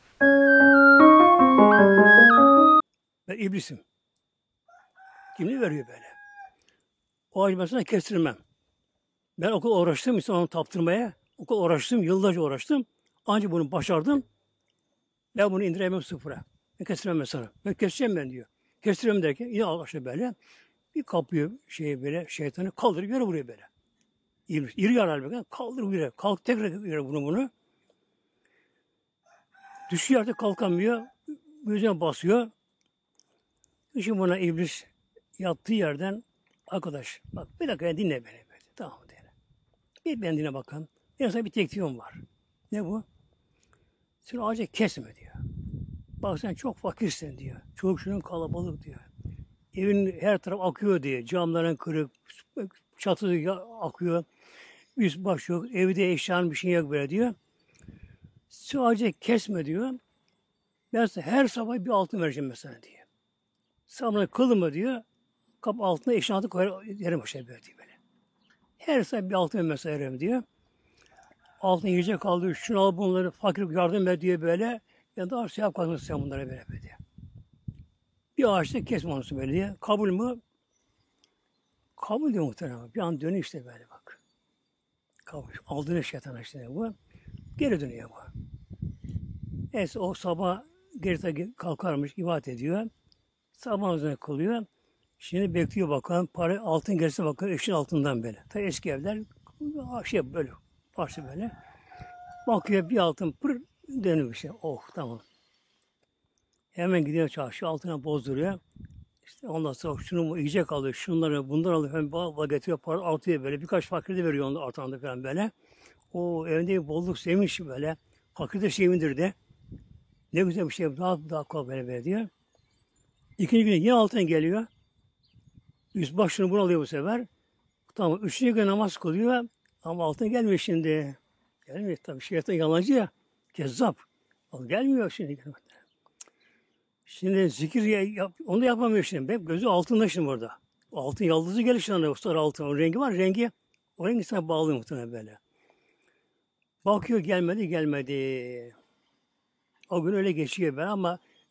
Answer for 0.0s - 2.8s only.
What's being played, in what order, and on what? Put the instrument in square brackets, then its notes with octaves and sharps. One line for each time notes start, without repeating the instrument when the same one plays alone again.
[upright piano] C#4 [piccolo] G#6
[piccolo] G6
[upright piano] C#4
[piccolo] F6
[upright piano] D#4 [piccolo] C#6
[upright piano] F4
[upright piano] C4 [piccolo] C#6
[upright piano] G#3
[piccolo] G6
[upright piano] G3 [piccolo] G#6
[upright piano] G#3
[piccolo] G#6
[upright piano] A#3
[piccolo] D#6
[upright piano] C#4
D#4